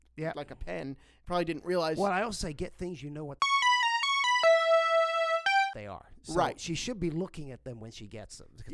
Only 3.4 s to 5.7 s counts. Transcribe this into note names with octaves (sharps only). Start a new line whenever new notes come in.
C#6
B5
A#5
C#6
B5
E5
G5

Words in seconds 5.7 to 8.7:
they are. So Right. She should be looking at them when she gets them. Because